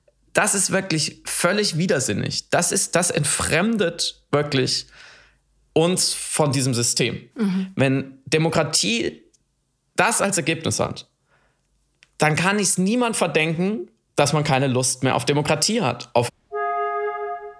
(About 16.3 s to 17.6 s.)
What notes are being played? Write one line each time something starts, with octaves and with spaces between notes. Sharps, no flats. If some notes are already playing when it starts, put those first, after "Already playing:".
G#4 F5